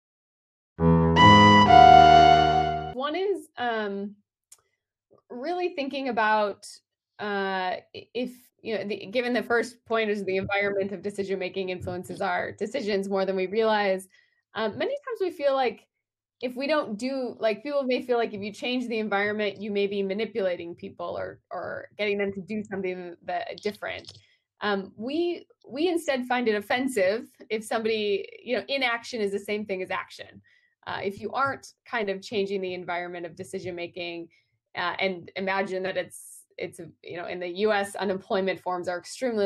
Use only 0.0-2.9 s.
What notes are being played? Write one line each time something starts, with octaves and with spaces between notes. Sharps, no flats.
E2
G#2 B5
D#2 F5 F#5